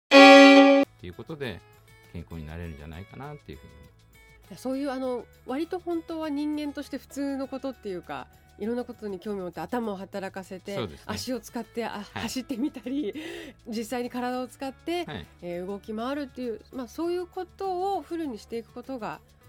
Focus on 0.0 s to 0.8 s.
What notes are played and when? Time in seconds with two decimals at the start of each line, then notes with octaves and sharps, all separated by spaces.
0.11 C#4 G4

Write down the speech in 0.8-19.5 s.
っていうことで健康になれるんじゃないかなっていうふうに。そういうあの割と本当は人間として普通のことっていうかいろんなことに興味を持って頭を働かせて、ね、足を使ってあ、はい、走ってみたり実際に体を使って、はい、えー、動き回るっていう、まあ、そういうことをフルにしていくことが